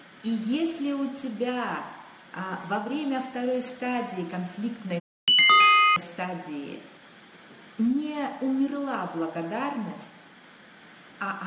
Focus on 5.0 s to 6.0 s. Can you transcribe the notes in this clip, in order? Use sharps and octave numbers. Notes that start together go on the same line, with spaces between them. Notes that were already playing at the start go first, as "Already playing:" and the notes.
F#7
C7
D#6
D#7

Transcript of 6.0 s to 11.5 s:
стадии, не умерла благодарность, а